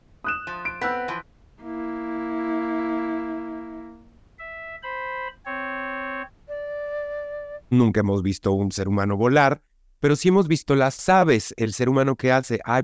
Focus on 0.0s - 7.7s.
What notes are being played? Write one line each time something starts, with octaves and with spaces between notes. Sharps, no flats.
D#6 F#6 E7
F3
D7
B3 C4 E6 F#6 B6
E3 F3
A#3 E4
E5
C5 B5
C4 C#5
D5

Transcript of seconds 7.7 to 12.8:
nunca hemos visto un ser humano volar, pero sí hemos visto las aves, el ser humano que hace, ay,